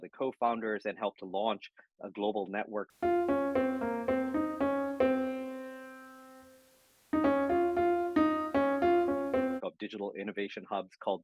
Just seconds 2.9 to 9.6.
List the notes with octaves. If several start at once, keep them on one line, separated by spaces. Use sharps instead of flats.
F4
C#4
C4
A#3
C4
D#4
C#4
C4
D#4
C#4
F4
F4
D#4
C#4
F4
C#4
C4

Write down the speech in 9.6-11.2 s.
of digital innovation hubs called